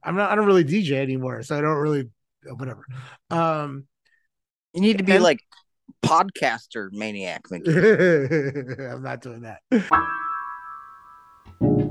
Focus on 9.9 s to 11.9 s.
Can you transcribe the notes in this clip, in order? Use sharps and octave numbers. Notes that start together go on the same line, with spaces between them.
B5 C#6 D6 E6 G6 G#6
B1 A#2 D3 G#3